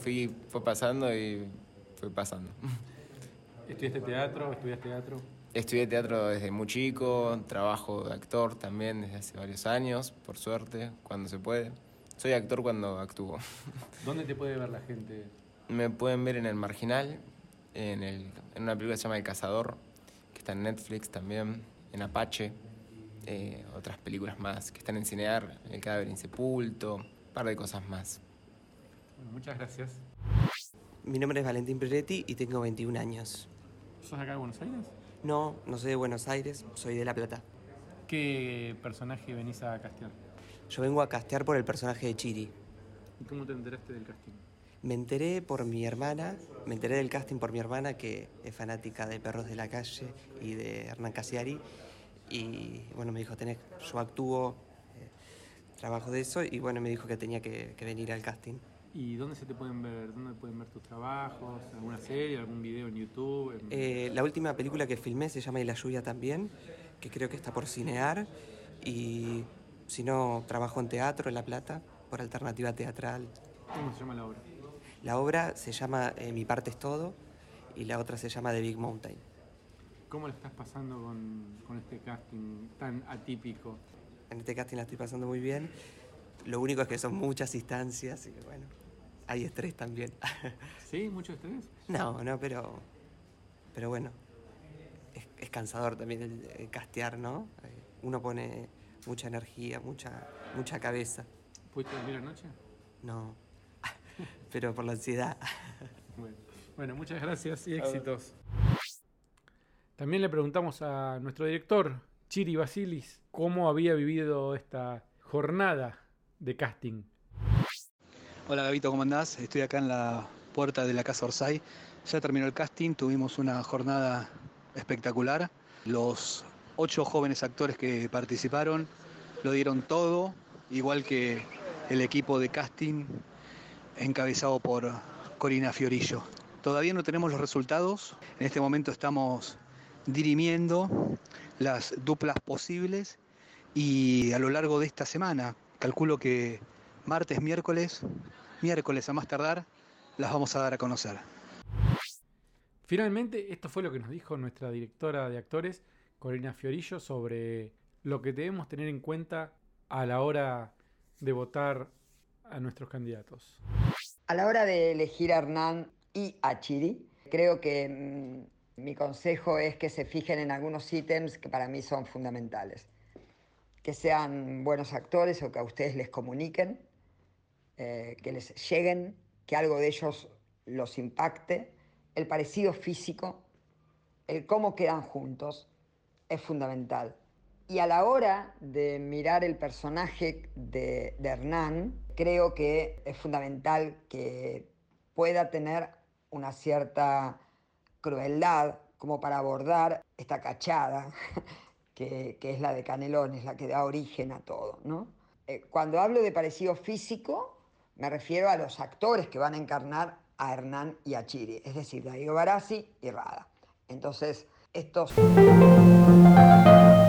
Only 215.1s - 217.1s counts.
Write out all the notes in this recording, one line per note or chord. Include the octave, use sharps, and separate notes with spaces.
A2 F3 A4
G4
A2 F3 A#4
C5
A2 F3
A2 F3
F5
A2 F3 G5
F5
A2 F3 D#5
D#5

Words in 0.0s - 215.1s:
fui, fue pasando y fue pasando. ¿Estudiaste teatro? ¿Estudiaste teatro? Estudié teatro desde muy chico, trabajo de actor también desde hace varios años, por suerte, cuando se puede. Soy actor cuando actúo. ¿Dónde te puede ver la gente? Me pueden ver en El Marginal, en, el, en una película que se llama El Cazador, que está en Netflix también, en Apache, eh, otras películas más que están en Cinear, El Cadáver Insepulto, un par de cosas más. Bueno, muchas gracias. Mi nombre es Valentín Peretti y tengo 21 años. ¿Sos acá de Buenos Aires? No, no soy de Buenos Aires, soy de La Plata. ¿Qué personaje venís a castear? Yo vengo a castear por el personaje de Chiri. ¿Y cómo te enteraste del casting? Me enteré por mi hermana, me enteré del casting por mi hermana que es fanática de Perros de la Calle y de Hernán Casiari. Y bueno, me dijo, tenés, yo actúo, eh, trabajo de eso y bueno, me dijo que tenía que, que venir al casting. ¿Y dónde se te pueden ver? ¿Dónde pueden ver tus trabajos? ¿Alguna serie? ¿Algún video en YouTube? En- Eh, la última película que filmé se llama Y la lluvia también, que creo que está por cinear. Y si no, trabajo en teatro en La Plata, por alternativa teatral. ¿Cómo se llama la obra? La obra se llama eh, Mi parte es todo y la otra se llama The Big Mountain. ¿Cómo le estás pasando con, con este casting tan atípico? En este casting la estoy pasando muy bien. Lo único es que son muchas instancias y bueno, hay estrés también. ¿Sí? ¿Mucho estrés? no, no, pero, pero bueno, es, es cansador también el, el castear, ¿no? Eh, Uno pone mucha energía, mucha, mucha cabeza. ¿Pudiste dormir anoche? No, pero por la ansiedad. Bueno, bueno muchas gracias y éxitos. También le preguntamos a nuestro director, Chiri Basilis, cómo había vivido esta jornada de casting. Hola Gabito, ¿cómo andás? Estoy acá en la puerta de la Casa Orsay. Ya terminó el casting, tuvimos una jornada espectacular. Los ocho jóvenes actores que participaron lo dieron todo, igual que el equipo de casting encabezado por Corina Fiorillo. Todavía no tenemos los resultados, en este momento estamos dirimiendo las duplas posibles y a lo largo de esta semana, calculo que martes, miércoles, miércoles a más tardar, las vamos a dar a conocer. Finalmente, esto fue lo que nos dijo nuestra directora de actores, Corina Fiorillo, sobre lo que debemos tener en cuenta a la hora de votar a nuestros candidatos. A la hora de elegir a Hernán y a Chiri, creo que mm, mi consejo es que se fijen en algunos ítems que para mí son fundamentales. Que sean buenos actores o que a ustedes les comuniquen, eh, que les lleguen, que algo de ellos los impacte. El parecido físico, el cómo quedan juntos, es fundamental. Y a la hora de mirar el personaje de, Hernán, creo que es fundamental que pueda tener una cierta crueldad como para abordar esta cachada que, que es la de Canelones, la que da origen a todo. ¿no? Eh, cuando hablo de parecido físico, me refiero a los actores que van a encarnar a Hernán y a Chiri, es decir, Darío Barassi y Rada. Entonces, estos